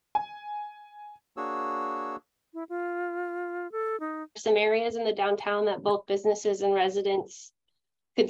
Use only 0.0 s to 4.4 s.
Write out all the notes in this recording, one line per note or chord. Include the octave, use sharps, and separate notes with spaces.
G#5
A#3 D4 F#4 G#4 C#5 E6
E4
F4
A4
D#4